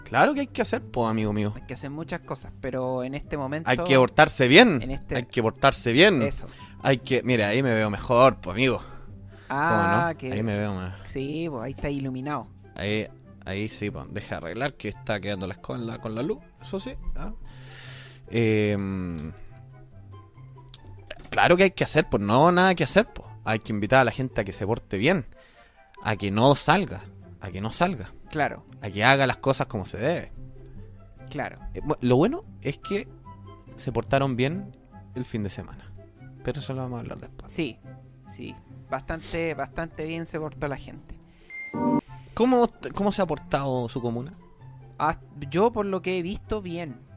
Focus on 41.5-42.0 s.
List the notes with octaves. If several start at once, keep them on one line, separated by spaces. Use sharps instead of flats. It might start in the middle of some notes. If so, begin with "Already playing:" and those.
Already playing: C7
E2 D3 G3 A#3 D4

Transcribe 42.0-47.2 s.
¿Cómo, cómo se ha portado su comuna? Ah, yo por lo que he visto, bien.